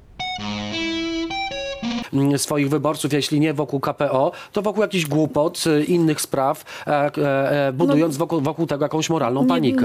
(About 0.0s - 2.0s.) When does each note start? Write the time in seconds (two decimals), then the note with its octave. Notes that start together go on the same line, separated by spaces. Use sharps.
0.20 F#5
0.39 G#2
0.72 E4
1.31 G5
1.52 C#5
1.83 A#3 B3